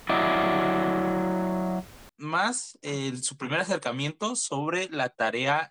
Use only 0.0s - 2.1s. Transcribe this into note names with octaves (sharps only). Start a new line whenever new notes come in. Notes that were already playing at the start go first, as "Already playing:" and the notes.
F#3 E4 D5 D#5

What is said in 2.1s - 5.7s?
más su primer acercamiento sobre la tarea